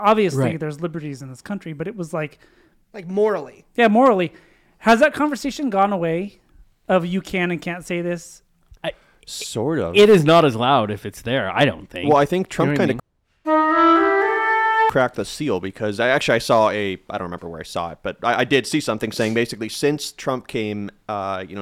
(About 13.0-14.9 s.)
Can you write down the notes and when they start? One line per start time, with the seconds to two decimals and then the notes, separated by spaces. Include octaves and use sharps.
13.45 D#4
13.71 E4
13.96 G4
14.21 A4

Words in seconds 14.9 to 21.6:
cracked the seal because I actually I saw a I don't remember where I saw it, but I, I did see something saying basically since Trump came uh, you know